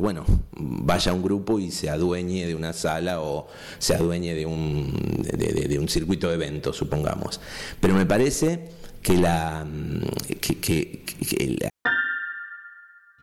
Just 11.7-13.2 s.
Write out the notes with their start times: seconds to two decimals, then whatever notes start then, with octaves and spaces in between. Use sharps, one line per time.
11.85 F6 G6 A6 A#6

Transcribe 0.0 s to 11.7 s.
bueno, vaya un grupo y se adueñe de una sala o se adueñe de un, de, un circuito de eventos, supongamos. Pero me parece que la que, que- que